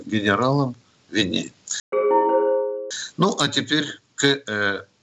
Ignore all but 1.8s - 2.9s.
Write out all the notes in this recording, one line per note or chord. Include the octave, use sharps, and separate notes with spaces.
G#4 C5
E4
G#4 C5